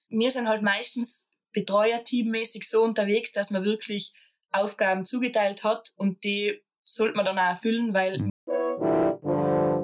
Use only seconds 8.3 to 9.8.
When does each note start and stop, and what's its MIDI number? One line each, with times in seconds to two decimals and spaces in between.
8.48 8.70 59
8.48 8.70 64
8.48 8.70 73
8.79 9.07 46
8.79 9.07 50
8.79 9.07 52
8.79 9.07 54
8.79 9.07 55
8.79 9.07 64
9.25 9.79 43
9.25 9.79 50
9.25 9.79 53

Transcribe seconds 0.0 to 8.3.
Wir sind halt meistens betreuerteammäßig so unterwegs, dass man wirklich Aufgaben zugeteilt hat und die sollte man dann auch erfüllen, weil mhm.